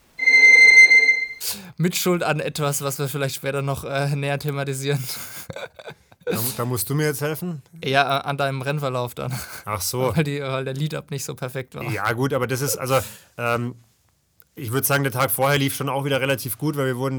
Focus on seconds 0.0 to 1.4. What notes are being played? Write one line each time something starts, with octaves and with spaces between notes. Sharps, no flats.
C7